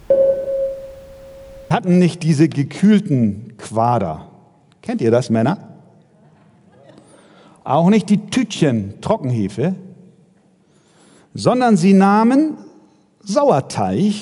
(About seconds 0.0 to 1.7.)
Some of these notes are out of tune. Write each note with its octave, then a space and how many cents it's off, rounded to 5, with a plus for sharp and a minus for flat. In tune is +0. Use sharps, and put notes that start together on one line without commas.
C#5 -40